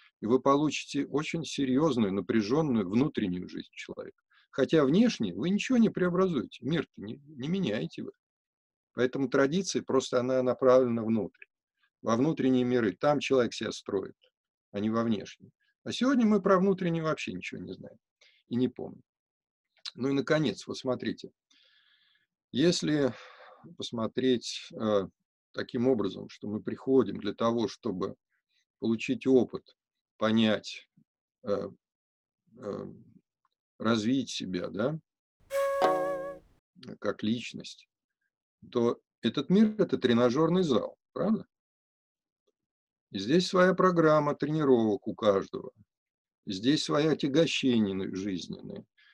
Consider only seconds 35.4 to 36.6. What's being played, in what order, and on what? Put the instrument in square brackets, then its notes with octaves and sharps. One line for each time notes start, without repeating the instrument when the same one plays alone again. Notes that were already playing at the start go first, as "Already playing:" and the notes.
[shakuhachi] C#5
[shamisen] D#3 F#3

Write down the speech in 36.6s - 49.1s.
как личность, то этот мир– это тренажерный зал, правда? И здесь своя программа тренировок у каждого. Здесь свои отягощения жизненные.